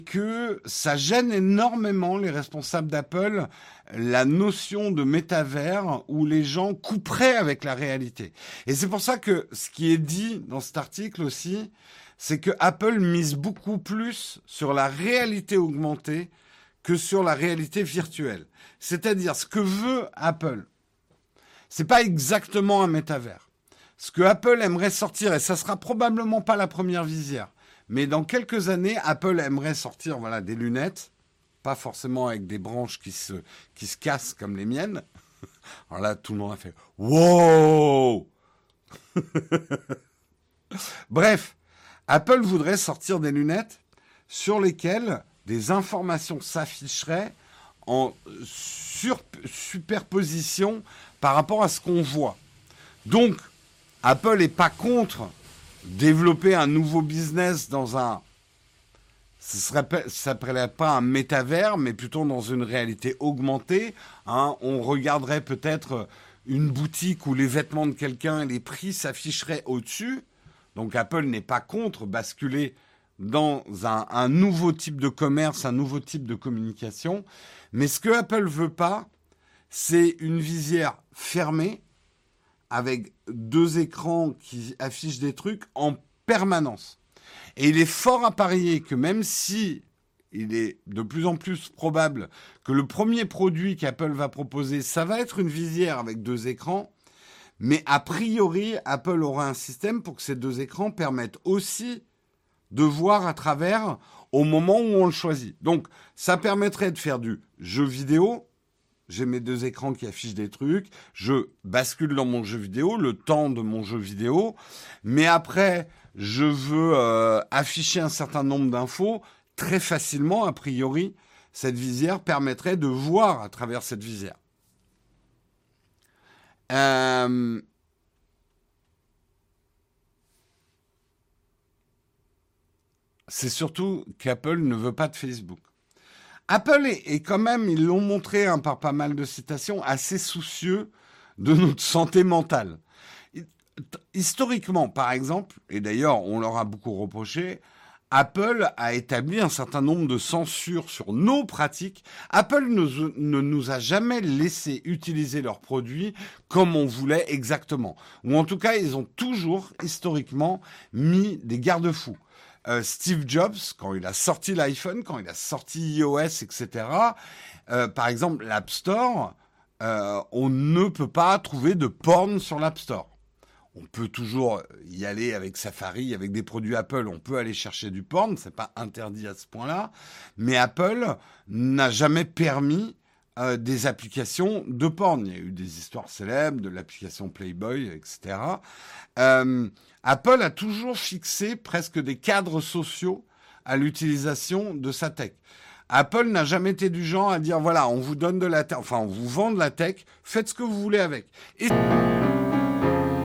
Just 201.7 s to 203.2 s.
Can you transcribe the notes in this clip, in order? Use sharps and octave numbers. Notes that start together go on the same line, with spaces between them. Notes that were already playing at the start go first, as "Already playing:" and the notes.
Already playing: C2 A#2 F3 G#3
C2 A#2 F3 G#3
C3 G3 C#4
C3 G3 C#4
F2 C#3 F3 C4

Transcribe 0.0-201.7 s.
que ça gêne énormément les responsables d'Apple la notion de métavers où les gens couperaient avec la réalité. Et c'est pour ça que ce qui est dit dans cet article aussi, c'est que Apple mise beaucoup plus sur la réalité augmentée que sur la réalité virtuelle. C'est-à-dire ce que veut Apple, c'est pas exactement un métavers. Ce que Apple aimerait sortir, et ça sera probablement pas la première visière, mais dans quelques années, Apple aimerait sortir voilà, des lunettes, pas forcément avec des branches qui se, qui se cassent comme les miennes. Alors là, tout le monde a fait Wow Bref, Apple voudrait sortir des lunettes sur lesquelles des informations s'afficheraient en superposition par rapport à ce qu'on voit. Donc, Apple n'est pas contre développer un nouveau business dans un ce ne s'appellerait pas un métavers, mais plutôt dans une réalité augmentée. Hein. On regarderait peut-être une boutique où les vêtements de quelqu'un et les prix s'afficheraient au-dessus. Donc Apple n'est pas contre basculer dans un, nouveau type de commerce, un nouveau type de communication. Mais ce que Apple veut pas, c'est une visière fermée avec deux écrans qui affichent des trucs en permanence. Et il est fort à parier que même si il est de plus en plus probable que le premier produit qu'Apple va proposer, ça va être une visière avec deux écrans, mais a priori, Apple aura un système pour que ces deux écrans permettent aussi de voir à travers au moment où on le choisit. Donc, ça permettrait de faire du jeu vidéo, j'ai mes deux écrans qui affichent des trucs, je bascule dans mon jeu vidéo, le temps de mon jeu vidéo, mais après, je veux euh, afficher un certain nombre d'infos, très facilement, a priori, cette visière permettrait de voir à travers cette visière. Euh, c'est surtout qu'Apple ne veut pas de Facebook. Apple est, quand même, ils l'ont montré hein, par pas mal de citations, assez soucieux de notre santé mentale. Historiquement, par exemple, et d'ailleurs on leur a beaucoup reproché, Apple a établi un certain nombre de censures sur nos pratiques. Apple ne, nous a jamais laissé utiliser leurs produits comme on voulait exactement. Ou en tout cas, ils ont toujours, historiquement, mis des garde-fous. Euh, Steve Jobs, quand il a sorti l'iPhone, quand il a sorti iOS, etc., euh, par exemple, l'App Store, euh, on ne peut pas trouver de porn sur l'App Store. On peut toujours y aller avec Safari, avec des produits Apple, on peut aller chercher du porn, c'est pas interdit à ce point-là, mais Apple n'a jamais permis des applications de porn. Il y a eu des histoires célèbres de l'application Playboy, etc. Apple a toujours fixé presque des cadres sociaux à l'utilisation de sa tech. Apple n'a jamais été du genre à dire voilà, on vous donne de la tech, enfin on vous vend de la tech, faites ce que vous voulez avec. Et